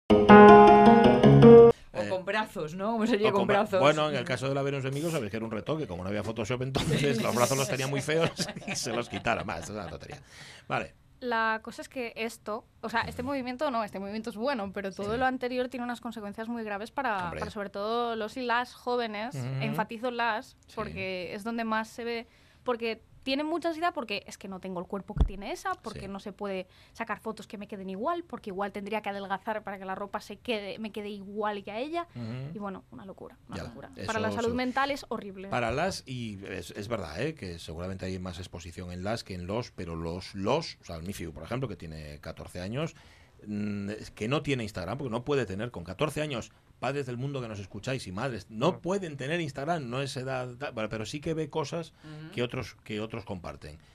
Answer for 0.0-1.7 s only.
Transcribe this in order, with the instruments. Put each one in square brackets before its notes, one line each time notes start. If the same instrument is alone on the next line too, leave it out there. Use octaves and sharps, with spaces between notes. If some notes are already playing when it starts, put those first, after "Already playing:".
[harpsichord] G#2
[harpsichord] B2 [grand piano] G#3
[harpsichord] F4
F4
A#3
B2
C#2
[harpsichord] A#2 [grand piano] A#3